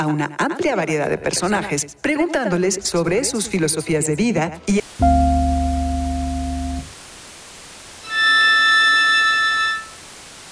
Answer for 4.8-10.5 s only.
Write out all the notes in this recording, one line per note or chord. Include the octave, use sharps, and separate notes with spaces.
G1 D2 C4 F5
E6 A6